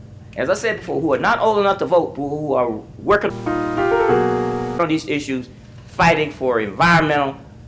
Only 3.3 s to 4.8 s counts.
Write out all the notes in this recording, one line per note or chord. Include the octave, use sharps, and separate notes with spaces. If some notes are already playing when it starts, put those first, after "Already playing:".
Already playing: A#2 G3
D#4 F4
F4 G4
A#4
A4
B2 F#3 A#3 F#4 G#4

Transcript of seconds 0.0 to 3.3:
as I said before, who are not old enough to vote, but who are working